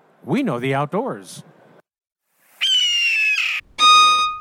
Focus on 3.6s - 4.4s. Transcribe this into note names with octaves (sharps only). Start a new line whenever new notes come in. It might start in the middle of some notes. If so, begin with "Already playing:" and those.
D#6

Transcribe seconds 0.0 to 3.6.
we know the outdoors.